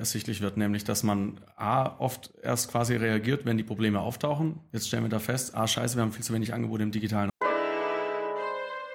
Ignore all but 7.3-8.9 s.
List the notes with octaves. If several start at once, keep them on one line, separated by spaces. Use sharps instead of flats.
D3 G#3 D#4 E4 B4 D5
C5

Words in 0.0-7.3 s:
ersichtlich wird, nämlich dass man A, oft erst quasi reagiert, wenn die Probleme auftauchen. Jetzt stellen wir da fest, A, scheiße, wir haben viel zu wenig Angebote im digitalen